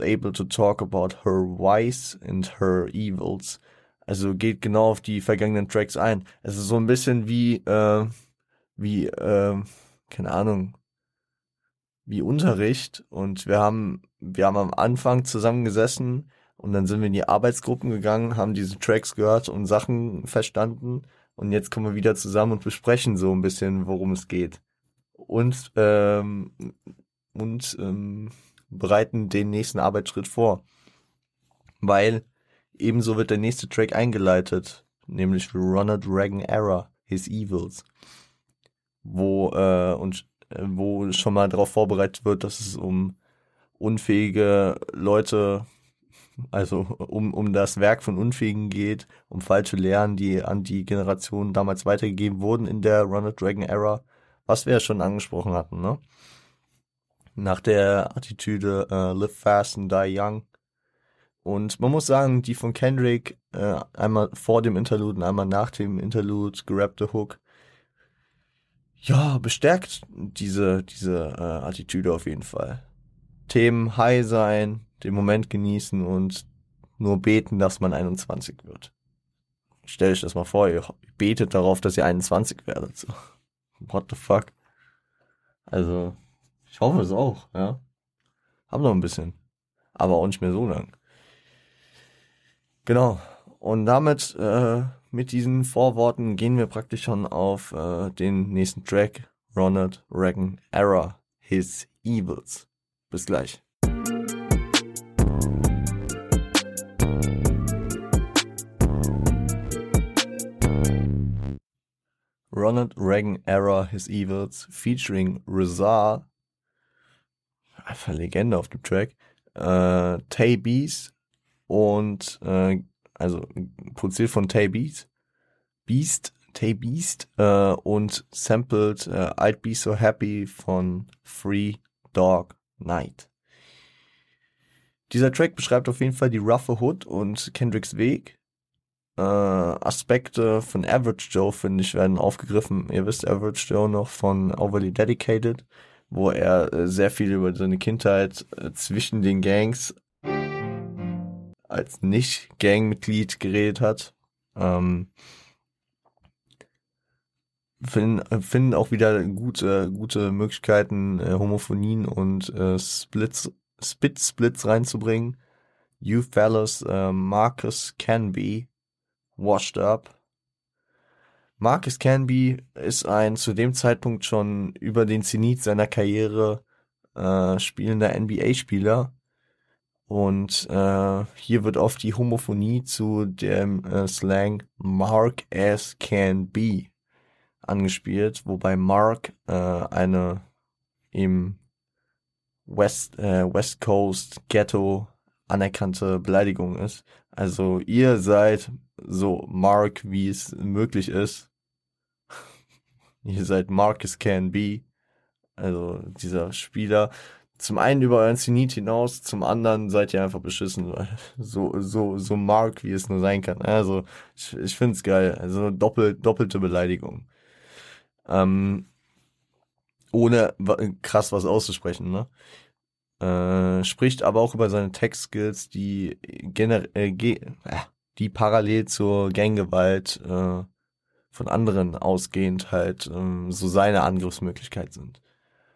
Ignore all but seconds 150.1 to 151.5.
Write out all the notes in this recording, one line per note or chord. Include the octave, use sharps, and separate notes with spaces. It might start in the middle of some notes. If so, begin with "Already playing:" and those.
D2 D3 F3 G4
A2 F3
G2 F3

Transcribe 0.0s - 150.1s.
able to talk about her whys and her evils. Also geht genau auf die vergangenen Tracks ein. Es ist so ein bisschen wie, äh, wie, äh, keine Ahnung, wie Unterricht und wir haben, wir haben am Anfang zusammengesessen und dann sind wir in die Arbeitsgruppen gegangen, haben diese Tracks gehört und Sachen verstanden und jetzt kommen wir wieder zusammen und besprechen so ein bisschen, worum es geht. Und, ähm, und ähm, bereiten den nächsten Arbeitsschritt vor. Weil ebenso wird der nächste Track eingeleitet, nämlich Runner Dragon Era, His Evils. Wo, äh, und wo schon mal darauf vorbereitet wird, dass es um unfähige Leute, also um, um das Werk von Unfähigen geht, um falsche Lehren, die an die Generation damals weitergegeben wurden in der Ronald Dragon Era, was wir ja schon angesprochen hatten, ne? Nach der Attitüde uh, Live Fast and Die Young. Und man muss sagen, die von Kendrick, äh, einmal vor dem Interlude und einmal nach dem Interlude gerappte Hook, ja, bestärkt diese, diese äh, Attitüde auf jeden Fall. Themen high sein, den Moment genießen und nur beten, dass man 21 wird. Stell euch das mal vor, ihr betet darauf, dass ihr 21 werdet. So. What the fuck? Also, ich hoffe es auch, ja. Hab noch ein bisschen. Aber auch nicht mehr so lang. Genau. Und damit äh, mit diesen Vorworten gehen wir praktisch schon auf äh, den nächsten Track, Ronald Reagan Era, His Evils. Bis gleich. Ronald Reagan Era, His Evils, featuring Rizal, einfach Legende auf dem Track, äh, Tay Bees und äh, also produziert von Tay Beast, Beast, Tay Beast äh, und sampled äh, I'd Be So Happy von Free Dog Night. Dieser Track beschreibt auf jeden Fall die roughe Hood und Kendricks Weg. Äh, Aspekte von Average Joe, finde ich, werden aufgegriffen. Ihr wisst Average Joe noch von Overly Dedicated, wo er äh, sehr viel über seine Kindheit äh, zwischen den Gangs